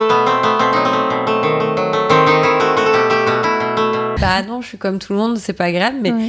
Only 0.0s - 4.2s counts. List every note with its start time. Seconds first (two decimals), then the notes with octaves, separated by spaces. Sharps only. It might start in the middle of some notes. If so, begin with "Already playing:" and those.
Already playing: A3 A4 B4
0.09 B2 B3
0.26 A3 C4
0.43 A3 B3
0.59 B2 C4
0.73 F#3 D#4
0.85 C4
0.93 A3
1.10 B2
1.27 A3
1.43 D#3
1.60 A3
1.77 F#3
1.93 A3
2.10 D#3 C4
2.26 D#3 D#4
2.43 D#3 E4
2.60 A3 F#4
2.77 A3 F#4
2.86 A4
2.93 B2 G4
3.10 A3 G4
3.26 B2 F#4
3.43 B2 E4
3.60 B2
3.77 A3
3.93 B2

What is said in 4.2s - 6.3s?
Bah non, je suis comme tout le monde, c'est pas grave. Mais